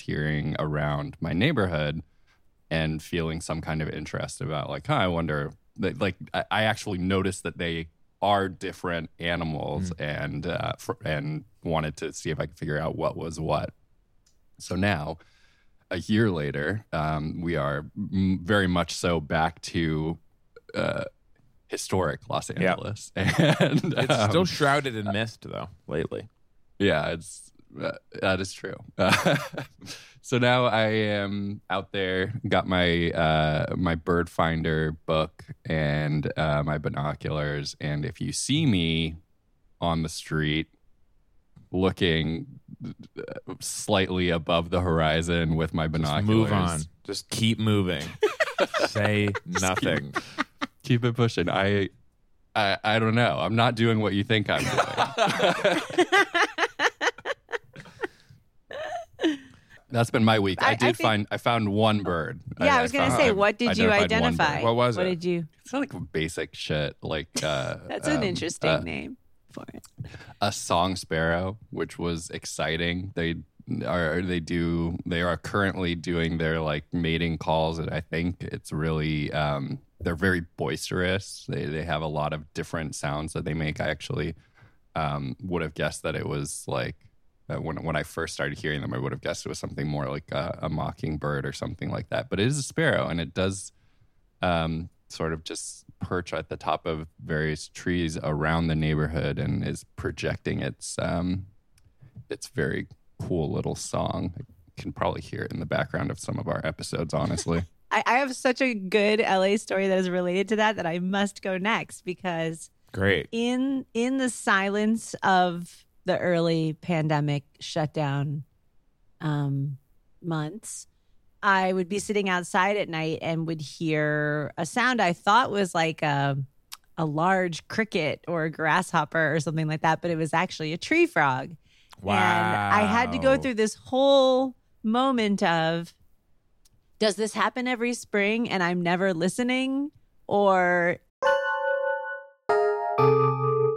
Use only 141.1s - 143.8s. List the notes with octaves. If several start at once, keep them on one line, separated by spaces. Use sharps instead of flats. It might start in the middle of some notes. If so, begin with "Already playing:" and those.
C5 C#5 A5 F#6
G#4 D#5 F5 G#5 A#5
C3 G#4 A4 D6 D#6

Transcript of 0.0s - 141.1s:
hearing around my neighborhood and feeling some kind of interest about like, huh, I wonder, like, I I actually noticed that they are different animals and uh, fr- and wanted to see if I could figure out what was what. So now, a year later, um, we are m- very much so back to uh, historic Los. Angeles, and It's um, still shrouded in mist though. Lately, yeah, it's uh, that is true. so now I am out there, got my uh, my bird finder book and uh, my binoculars, and if you see me on the street looking uh, slightly above the horizon with my just binoculars, move on. Just keep moving. Say nothing. keep it pushing. I. I, I don't know. I'm not doing what you think I'm doing. That's been my week. I, I- I did think- find I found one bird. Yeah, I, was gonna found- say, what did you identified one bird. identify? What was What it? What did you? It's not like basic shit. Like uh, That's an um, interesting uh, name for it. a song sparrow, which was exciting. They are they do they are currently doing their like mating calls, and I think it's really um, they're very boisterous. They they have a lot of different sounds that they make. I actually um, would have guessed that it was like. Uh, when when I first started hearing them, I would have guessed it was something more like a, a mockingbird or something like that. But it is a sparrow, and it does um, sort of just perch at the top of various trees around the neighborhood and is projecting its um, its very cool little song. You can probably hear it in the background of some of our episodes, honestly. I, I have such a good LA story that is related to that that I must go next because Great. in in the silence of the early pandemic shutdown um, months, I would be sitting outside at night and would hear a sound I thought was like a a large cricket or a grasshopper or something like that, but it was actually a tree frog. Wow. And I had to go through this whole moment of does this happen every spring and I'm never listening? Or